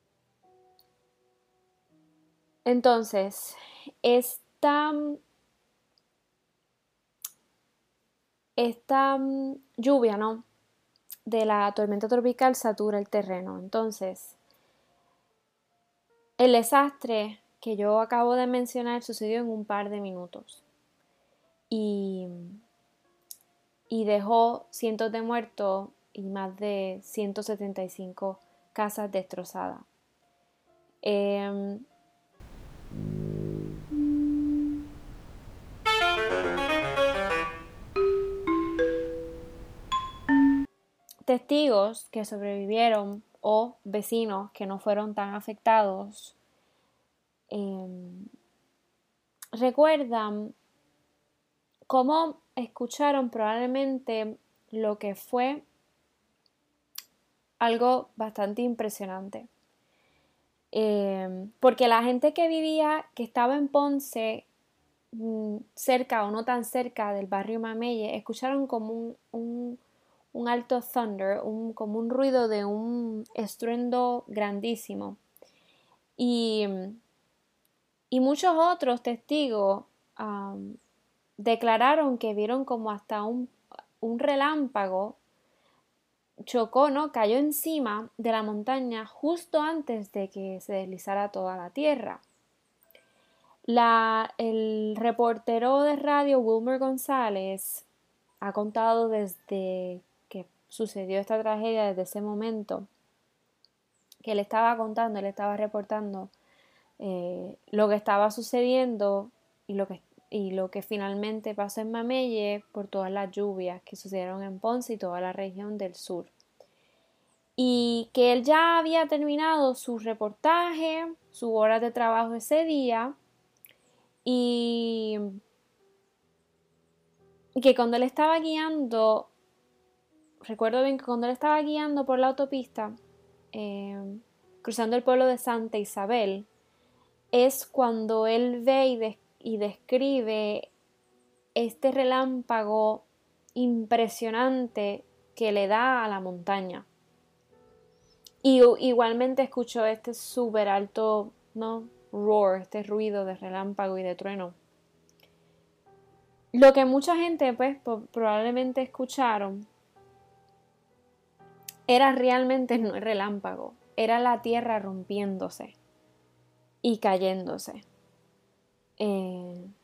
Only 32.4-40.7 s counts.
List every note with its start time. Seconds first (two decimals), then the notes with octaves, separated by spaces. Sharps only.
32.91 G#1
33.91 D4
35.86 A4
36.00 F4
36.17 A3
36.29 F#2
36.42 F2
36.57 C#4
36.69 D#4
36.82 C#3
36.96 C#4
37.14 G3
37.30 E3
37.96 G4
38.47 E4
38.79 B4
39.92 C6
40.29 C#4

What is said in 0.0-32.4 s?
Entonces, esta, esta lluvia, ¿no? De la tormenta tropical satura el terreno. Entonces, el desastre que yo acabo de mencionar sucedió en un par de minutos. Y y dejó cientos de muertos y más de 175 casas destrozadas. Em,